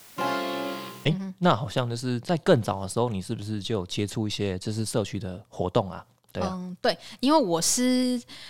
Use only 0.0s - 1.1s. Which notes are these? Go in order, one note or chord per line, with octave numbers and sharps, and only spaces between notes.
C3 G3 A3 C#4 F4 C5 G#5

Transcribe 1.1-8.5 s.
哎，那好像就是在更早的时候，你是不是就有接触一些就是社区的活动啊？对，嗯，对，因为我是。